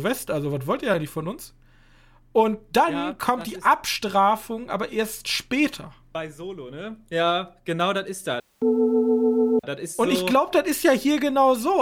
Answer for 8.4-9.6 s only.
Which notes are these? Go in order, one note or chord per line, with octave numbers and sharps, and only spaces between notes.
B3 A4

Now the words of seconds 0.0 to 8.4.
West, also was wollt ihr eigentlich von uns? Und dann ja, kommt die Abstrafung, aber erst später. Bei Solo, ne? Ja, genau, das ist da.